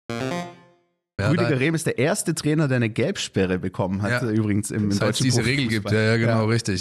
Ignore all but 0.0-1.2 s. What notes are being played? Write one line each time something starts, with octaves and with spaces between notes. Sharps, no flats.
A#2
C3
F3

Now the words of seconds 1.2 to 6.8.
Ja, Rüdiger Rehm ist der erste Trainer, der eine Gelbsperre bekommen hat, Ja. äh, übrigens im, im es deutschen diese Regel gibt, ja, ja genau, richtig.